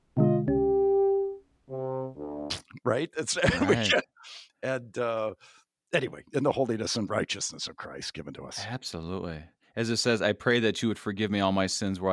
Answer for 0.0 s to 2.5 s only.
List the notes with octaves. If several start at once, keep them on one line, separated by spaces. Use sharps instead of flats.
B2 D3 G#3 F4 D#5
C2 C#4 G4
C3
D2